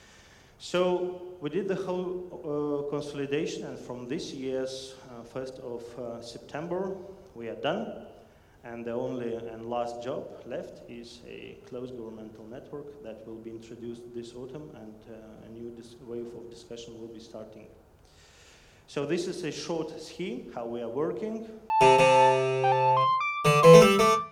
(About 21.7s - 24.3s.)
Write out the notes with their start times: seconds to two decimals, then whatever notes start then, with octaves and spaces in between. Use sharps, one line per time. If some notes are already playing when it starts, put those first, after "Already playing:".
Already playing: A5
21.81 C3
21.99 C3
22.64 G5
22.72 A5
22.97 C6
23.20 D6
23.45 D3 D6
23.63 E3 C6
23.74 A3
23.81 G3 E6
23.99 A3 D6